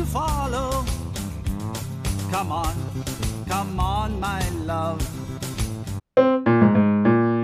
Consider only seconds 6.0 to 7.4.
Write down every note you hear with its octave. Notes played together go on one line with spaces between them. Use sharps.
C4
A#2
G#2
G#2
A#2